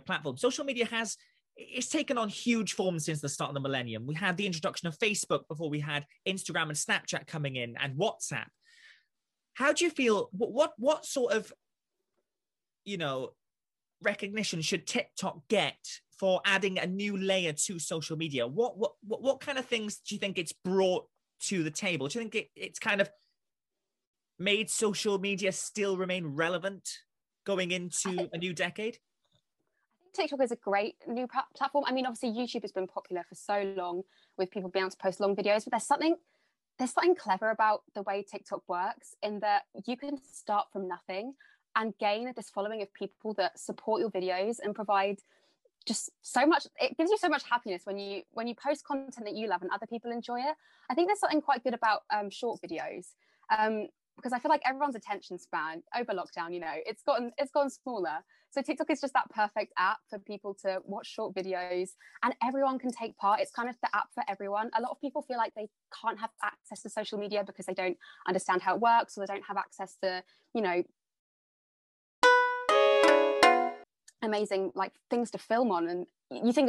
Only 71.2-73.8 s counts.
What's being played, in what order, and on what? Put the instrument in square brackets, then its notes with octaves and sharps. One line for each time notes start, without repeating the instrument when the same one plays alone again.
[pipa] B4
[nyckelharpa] G#4 C#5 [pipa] D#5
[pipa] D4 E4
B3 F4